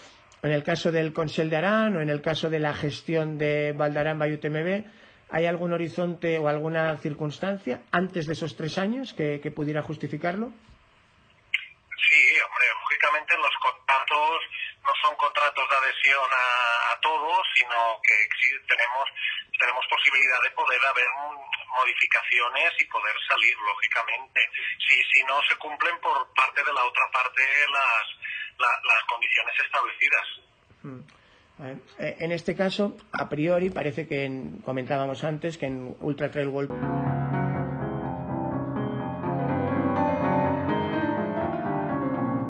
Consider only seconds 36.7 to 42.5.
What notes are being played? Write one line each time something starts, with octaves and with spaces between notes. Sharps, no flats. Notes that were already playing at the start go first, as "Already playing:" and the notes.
Already playing: D2 B3
C#3 F3
C#2
C#3 F#3
D2 C4
C3 E3 G#3
F2
C3 E3 G3
D4
C2 C#4
B2 G#3
F2
C#3 F3
B3
G2 C4
B3
C#4
E3 G3 C4
C#4
F2 D4
C4
C#3 F#3 C#4
D4
F#2
D#3 G#3
A2 D#4
D4
D#4
F3 G#3 E4
E4
D#2 F4
F4
D3 G3 G4
D4
C2 C#4
C4
A#2 F3 C#4
C#4